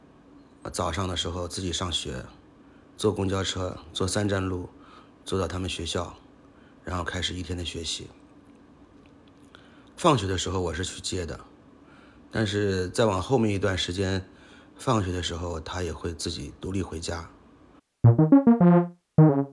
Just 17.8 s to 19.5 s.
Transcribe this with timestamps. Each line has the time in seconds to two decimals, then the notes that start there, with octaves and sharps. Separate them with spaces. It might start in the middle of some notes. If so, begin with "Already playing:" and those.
18.04 A#2
18.19 D#3
18.32 C#4
18.47 A#3
18.61 F3
19.18 D#3
19.29 C#3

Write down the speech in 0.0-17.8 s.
早上的时候自己上学，坐公交车坐三站路，坐到他们学校，然后开始一天的学习。放学的时候我是去接的，但是再往后面一段时间，放学的时候他也会自己独立回家。